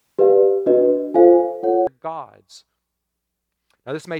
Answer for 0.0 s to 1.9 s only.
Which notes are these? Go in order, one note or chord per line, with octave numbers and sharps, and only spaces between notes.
G4 B4 D5 F5
D4 F#4 B4 D#5
F4 A4 C5 F5 G#5
F4 A4 C#5 F#5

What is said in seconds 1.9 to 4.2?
gods. Now, this may